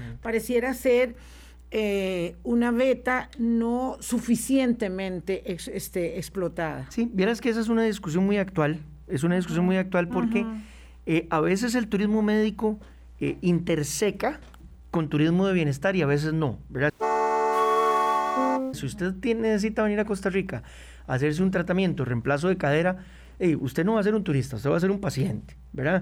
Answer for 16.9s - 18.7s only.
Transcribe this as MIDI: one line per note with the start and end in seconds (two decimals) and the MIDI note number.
17.01 18.56 57
17.01 18.56 62
17.01 18.56 66
17.01 18.14 69
17.54 18.45 85
18.37 18.70 60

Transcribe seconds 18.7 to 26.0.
Si usted tiene, necesita venir a Costa Rica a hacerse un tratamiento, reemplazo de cadera, usted no va a ser un turista, usted va a ser un paciente, ¿verdad?